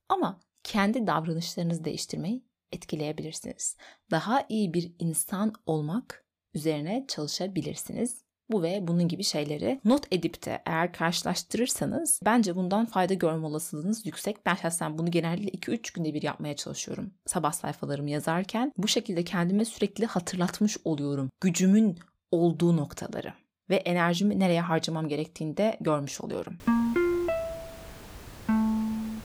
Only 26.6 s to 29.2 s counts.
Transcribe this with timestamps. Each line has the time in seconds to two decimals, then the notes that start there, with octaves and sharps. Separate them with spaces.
26.67 A#3
26.96 F4
27.28 E5
28.49 A3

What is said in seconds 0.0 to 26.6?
Ama kendi davranışlarınızı değiştirmeyi etkileyebilirsiniz. Daha iyi bir insan olmak üzerine çalışabilirsiniz. Bu ve bunun gibi şeyleri not edip de eğer karşılaştırırsanız bence bundan fayda görme olasılığınız yüksek. Ben şahsen bunu genellikle 2-3 günde bir yapmaya çalışıyorum. Sabah sayfalarımı yazarken bu şekilde kendime sürekli hatırlatmış oluyorum. Gücümün olduğu noktaları ve enerjimi nereye harcamam gerektiğini de görmüş oluyorum.